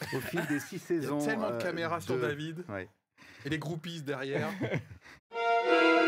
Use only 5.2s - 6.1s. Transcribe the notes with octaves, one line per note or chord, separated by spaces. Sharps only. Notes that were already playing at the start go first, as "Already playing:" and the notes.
A#4 F5
E4 F#4 A#4 B4 F5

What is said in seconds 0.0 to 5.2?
Au fil des six Il y a saisons, tellement de euh, caméras sur David Ouais. Et les groupies derrière.